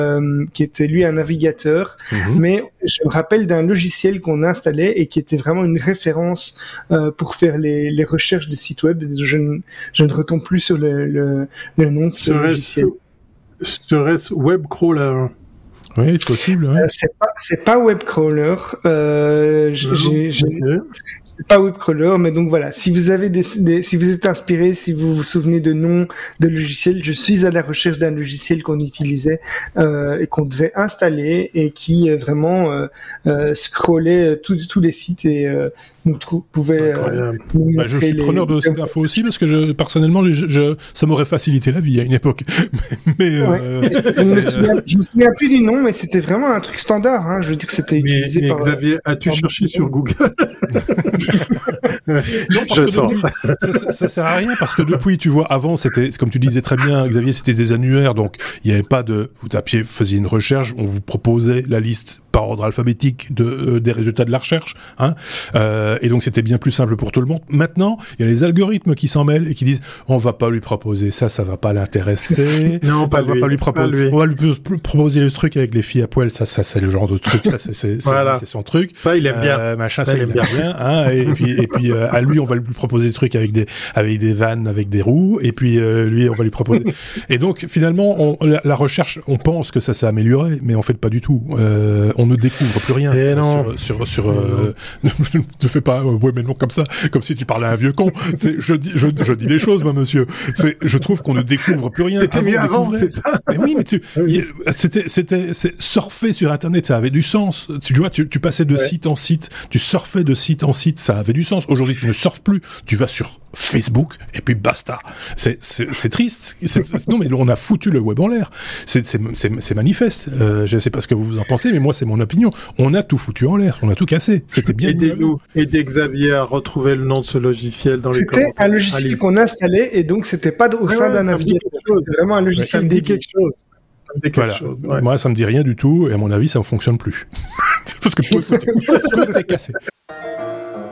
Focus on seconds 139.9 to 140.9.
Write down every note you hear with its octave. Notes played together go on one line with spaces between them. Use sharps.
D#3 A#4 D#5 A#5
E4 A#4 E5 F5
A#2 D4 E4 E5
G#2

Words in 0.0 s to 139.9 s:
qui était lui un navigateur, mhm. mais je me rappelle d'un logiciel qu'on installait et qui était vraiment une référence euh, pour faire les, les, recherches de sites web. Je ne, je ne retombe plus sur le, le, le nom de ce logiciel. Serait-ce Webcrawler oui, c'est possible. Ouais. Euh, c'est pas, c'est pas Webcrawler. Euh, j'ai, c'est pas Webcrawler, mais donc voilà. Si vous avez des, si vous êtes inspiré, si vous vous souvenez de noms de logiciels, je suis à la recherche d'un logiciel qu'on utilisait euh, et qu'on devait installer et qui euh, vraiment euh, euh, scrollait tous les sites et nous pouvait. Euh, bah, je suis preneur de cette info aussi parce que je, personnellement, je, ça m'aurait facilité la vie à une époque. mais, je, me souviens, me souviens plus du nom, mais c'était vraiment un truc standard. Hein. Je veux dire que c'était utilisé mais Xavier, as-tu cherché sur Google Je sens. ça, ça, sert à rien parce que depuis, tu vois, avant, c'était, comme tu disais très bien, Xavier, c'était des annuaires, donc il n'y avait pas de, vous tapiez, faisiez une recherche, on vous proposait la liste par ordre alphabétique de, euh, des résultats de la recherche, hein, euh, et donc c'était bien plus simple pour tout le monde. Maintenant, il y a les algorithmes qui s'en mêlent et qui disent on va pas lui proposer ça, ça va pas l'intéresser. non, pas on va pas lui proposer. On va lui proposer le truc avec les filles à poil, ça, ça c'est le genre de truc, ça c'est voilà. son truc. Ça il aime bien. Euh, machin, ça, il aime bien. hein, et puis et puis euh, à lui on va lui proposer le truc avec des avec des vannes, avec des roues, et puis euh, lui on va lui proposer. et donc finalement on, la, recherche, on pense que ça s'est amélioré, mais en fait pas du tout. on ne découvre plus rien. Et non. sur sur, sur euh, ne fais pas ouais mais non comme ça comme si tu parlais à un vieux con. Je dis je, je dis les choses moi monsieur. C'est je trouve qu'on ne découvre plus rien. C'était mieux avant c'est ça. Mais oui mais tu c'était c'était surfer sur internet ça avait du sens. Tu vois tu, tu passais de site en site tu surfais de site en site ça avait du sens. Aujourd'hui tu ne surfes plus. Tu vas sur Facebook et puis basta. C'est triste. Non mais on a foutu le web en l'air. C'est manifeste. Euh, je sais pas ce que vous en pensez, mais moi c'est mon opinion. On a tout foutu en l'air. On a tout cassé. C'était bien. Aidez-nous, aidez Xavier à retrouver le nom de ce logiciel dans les commentaires. C'était un logiciel qu'on installait et donc c'était pas au sein d'un navigateur. C'était vraiment un logiciel dédié. Quelque chose. Voilà. Chose, ouais. Moi, ça me dit rien du tout, et à mon avis, ça ne fonctionne plus. Parce que tout, tout, est cassé.